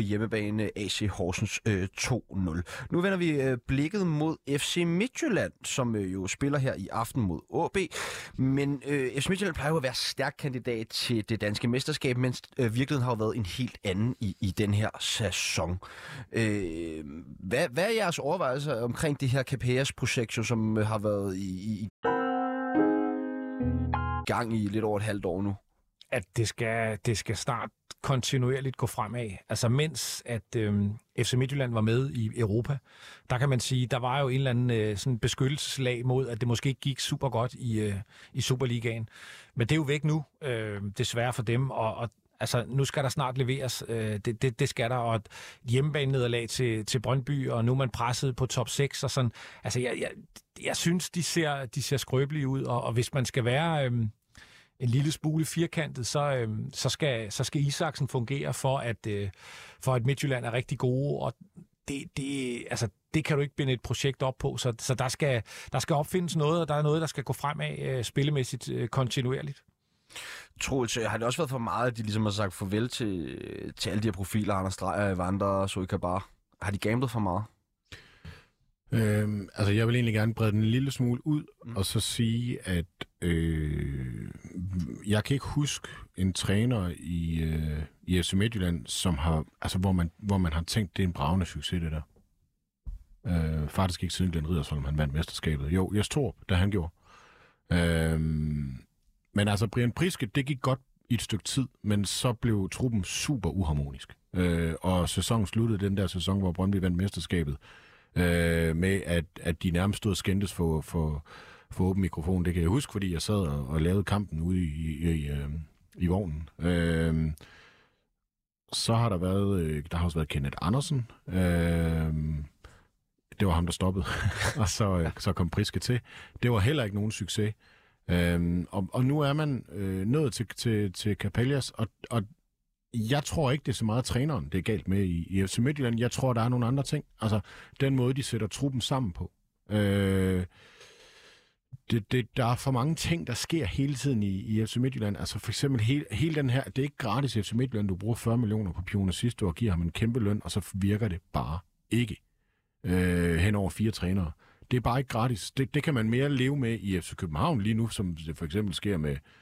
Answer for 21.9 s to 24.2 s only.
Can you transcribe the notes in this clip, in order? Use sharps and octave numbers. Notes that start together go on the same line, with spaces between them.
C4 A#4 F#5 G#5 B5 E6
D#4 G#4
E2 B2 B3
G#5 C6 F6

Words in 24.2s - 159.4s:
gang i lidt over et halvt år nu? At det skal, det skal snart kontinuerligt gå fremad. Altså mens at øh, FC Midtjylland var med i Europa, der kan man sige, der var jo en eller anden øh, sådan beskyttelseslag mod, at det måske ikke gik super godt i, øh, i Superligaen. Men det er jo væk nu, øh, desværre for dem, og, og Altså, nu skal der snart leveres. Øh, det, det, det skal der. Og et hjemmebane-nederlag til, til Brøndby, og nu er man presset på top 6 og sådan. Altså, jeg, jeg, jeg synes, de ser, de ser skrøbelige ud, og, og hvis man skal være... Øh, en lille smule firkantet, så, øh, så, skal, så skal Isaksen fungere for, at, øh, for at Midtjylland er rigtig gode, og det, det, altså, det kan du ikke binde et projekt op på, så, så der, skal, der skal opfindes noget, og der er noget, der skal gå fremad øh, spillemæssigt øh, kontinuerligt. Troels, har det også været for meget, at de ligesom har sagt farvel til, til alle de her profiler, Anders Dreyer, Evander og Zoe Kabar? Har de gamblet for meget? Øhm, altså, jeg vil egentlig gerne brede den en lille smule ud, mm. og så sige, at øh, jeg kan ikke huske en træner i, øh, i FC Midtjylland, som har, altså, hvor, man, hvor man har tænkt, det er en bravende succes, det der. Øh, faktisk ikke siden Glenn Ridersholm, han vandt mesterskabet. Jo, jeg tror, da han gjorde. Øh, men altså, Brian Priske, det gik godt i et stykke tid, men så blev truppen super uharmonisk. Øh, og sæsonen sluttede den der sæson, hvor Brøndby vandt mesterskabet øh, med at, at de nærmest stod og skændtes for, for, for åben mikrofon. Det kan jeg huske, fordi jeg sad og, og lavede kampen ude i, i, i, øh, i vognen. Øh, så har der været, øh, der har også været Kenneth Andersen. Øh, det var ham, der stoppede. og så, øh, så kom Priske til. Det var heller ikke nogen succes. Øhm, og, og nu er man øh, nået til, til, til Capellas, og, og jeg tror ikke, det er så meget træneren, det er galt med i, i FC Midtjylland. Jeg tror, der er nogle andre ting. Altså, den måde, de sætter truppen sammen på. Øh, det, det, der er for mange ting, der sker hele tiden i, i FC Midtjylland. Altså for eksempel hele, hele den her, det er ikke gratis i FC Midtjylland, du bruger 40 millioner på Pione sidste år og giver ham en kæmpe løn, og så virker det bare ikke øh, hen over fire trænere. Det er bare ikke gratis. Det, det kan man mere leve med i FC København lige nu, som det for eksempel sker med,